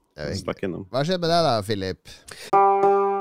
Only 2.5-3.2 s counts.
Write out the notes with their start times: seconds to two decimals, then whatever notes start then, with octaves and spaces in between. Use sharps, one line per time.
2.53 G3
2.83 G3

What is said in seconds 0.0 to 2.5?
Hva skjer med deg da, Philip?